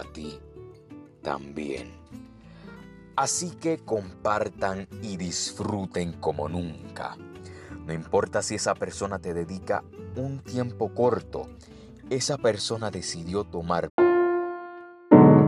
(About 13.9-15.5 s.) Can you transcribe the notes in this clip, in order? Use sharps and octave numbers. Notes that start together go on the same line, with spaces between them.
F4
G#2 B2 D3 F#3 G#3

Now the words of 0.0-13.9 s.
a ti también. Así que compartan y disfruten como nunca. No importa si esa persona te dedica un tiempo corto, esa persona decidió tomar